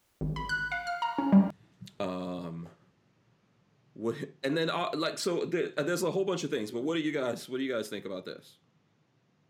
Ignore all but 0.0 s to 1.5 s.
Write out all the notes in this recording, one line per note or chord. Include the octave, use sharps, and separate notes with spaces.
G#1
B5
F#6
F5
F6
A#5
C#4
G3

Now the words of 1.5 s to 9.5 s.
Um, and then uh, like so there, there's a whole bunch of things but what do you guys what do you guys think about this